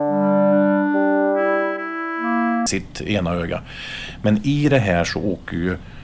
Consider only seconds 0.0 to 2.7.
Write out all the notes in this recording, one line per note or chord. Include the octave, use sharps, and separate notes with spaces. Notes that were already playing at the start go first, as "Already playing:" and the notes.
Already playing: D3
G3
D4
G3
E4
E4
A#3